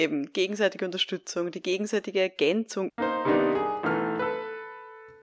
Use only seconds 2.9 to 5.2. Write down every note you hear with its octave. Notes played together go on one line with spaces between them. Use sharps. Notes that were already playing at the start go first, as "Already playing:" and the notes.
A#3 D#4 C5
C3 D#3 G3 B3 D4 D#4
G#4
B1 E3 A3 F6
A4 B4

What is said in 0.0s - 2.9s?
eben gegenseitige Unterstützung, die gegenseitige Ergänzung